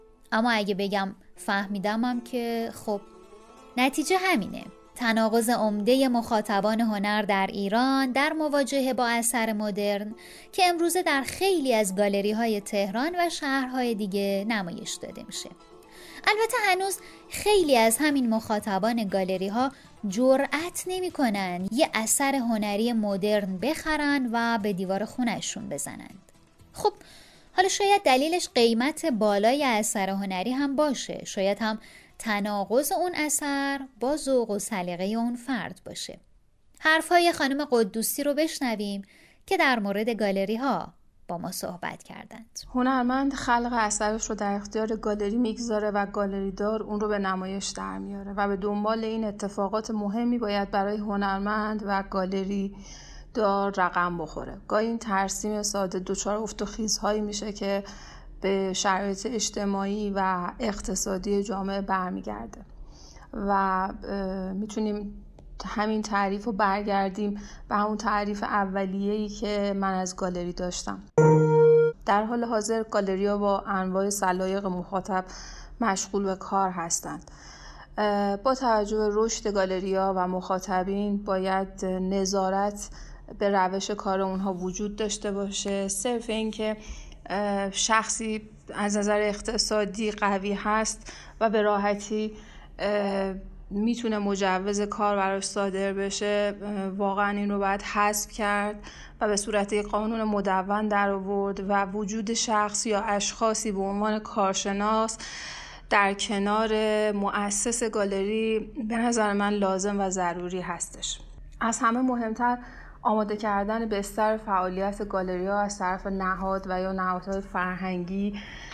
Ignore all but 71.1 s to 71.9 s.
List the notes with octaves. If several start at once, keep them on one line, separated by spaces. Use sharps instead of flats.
D#3 A#4